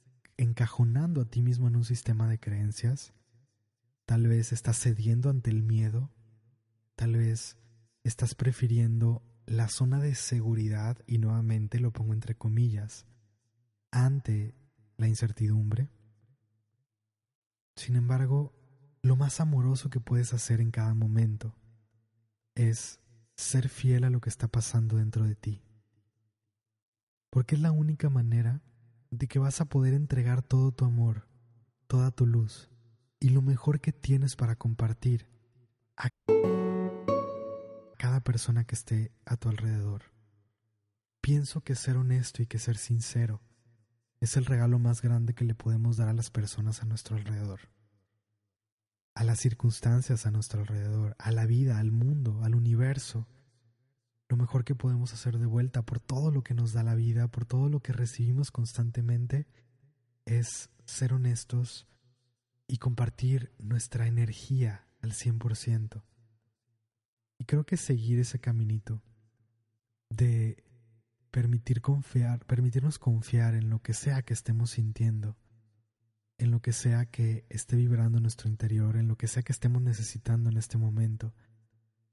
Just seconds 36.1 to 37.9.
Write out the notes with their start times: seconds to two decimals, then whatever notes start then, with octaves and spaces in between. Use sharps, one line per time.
36.29 A4
36.44 F#3
37.08 C#5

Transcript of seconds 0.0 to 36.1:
encajonando a ti mismo en un sistema de creencias, tal vez estás cediendo ante el miedo, tal vez estás prefiriendo la zona de seguridad, y nuevamente lo pongo entre comillas, ante la incertidumbre. Sin embargo, lo más amoroso que puedes hacer en cada momento es ser fiel a lo que está pasando dentro de ti. Porque es la única manera de que vas a poder entregar todo tu amor, toda tu luz y lo mejor que tienes para compartir a